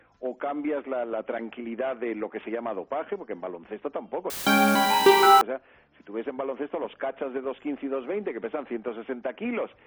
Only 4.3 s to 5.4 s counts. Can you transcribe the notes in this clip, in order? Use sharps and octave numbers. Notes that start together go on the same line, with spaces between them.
G#3 C#4 G5 F6
B5
A5 A#5
G4
G5 E6 F#6